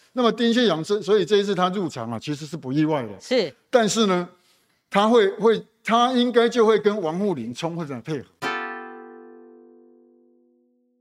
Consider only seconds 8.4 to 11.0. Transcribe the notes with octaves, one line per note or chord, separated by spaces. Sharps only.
B3 F4 G4 A4